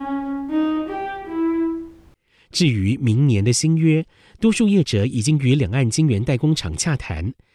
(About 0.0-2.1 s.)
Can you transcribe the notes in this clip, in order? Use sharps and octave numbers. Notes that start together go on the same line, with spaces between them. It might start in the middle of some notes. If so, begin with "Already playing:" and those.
Already playing: C#4
D#4
G4
E4